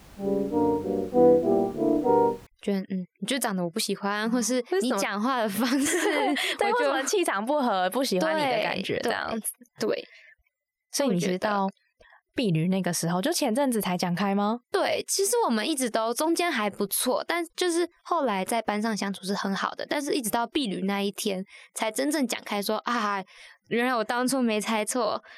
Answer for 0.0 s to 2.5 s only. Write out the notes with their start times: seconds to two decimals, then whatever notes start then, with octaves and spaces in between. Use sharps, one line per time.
0.19 C#2 C#3 G3
0.50 F#2 D3 A#3 D4 A#4
0.80 G2 F#3 A#3
1.11 G2 E3 B3
1.42 A#2 G3 B3 E4 G4
1.72 D2 D3 A#3 E4
2.04 B2 G3 B3 D4 A#4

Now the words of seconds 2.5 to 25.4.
觉得嗯，你就长得我不喜欢，或是你讲话的方 式，对， 或者气场不合，不喜欢你的感觉，这样子。对，所以你知道碧驴那个时候，就前阵子才讲开吗？对，其实我们一直都中间还不错，但就是后来在班上相处是很好的，但是一直到碧驴那一天，才真正讲开说啊，原来我当初没猜错，